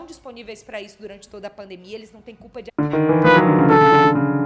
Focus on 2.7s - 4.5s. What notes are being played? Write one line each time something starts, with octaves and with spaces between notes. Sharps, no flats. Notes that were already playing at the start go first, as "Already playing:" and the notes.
D3
D#3
E3
F3 B4
F#3
D3
C#3
D3 A4
C#3
D3
D3
C#3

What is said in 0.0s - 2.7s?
disponíveis para isso durante toda a pandemia. Eles não têm culpa de